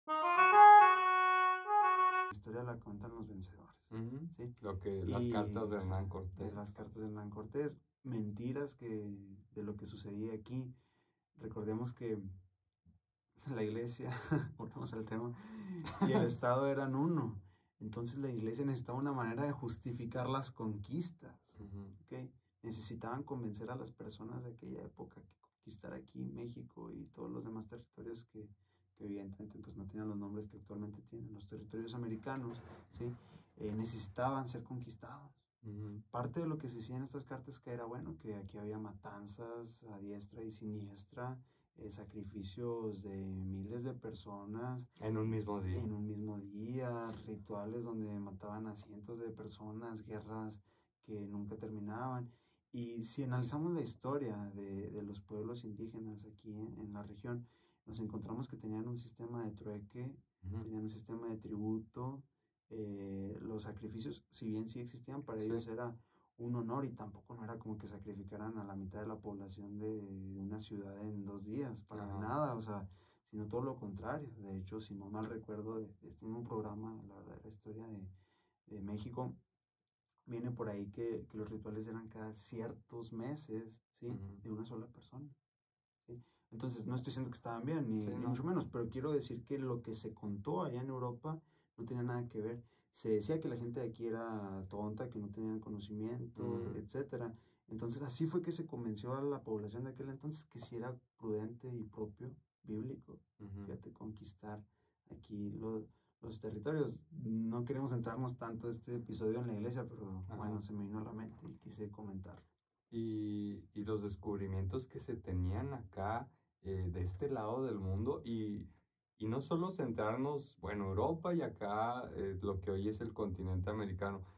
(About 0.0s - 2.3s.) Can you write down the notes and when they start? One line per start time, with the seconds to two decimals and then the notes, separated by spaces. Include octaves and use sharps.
0.08 D#4
0.23 F4
0.37 F#4
0.52 G#4
0.80 F#4
0.95 F#4
1.67 G#4
1.82 F#4
1.97 F#4
2.11 F#4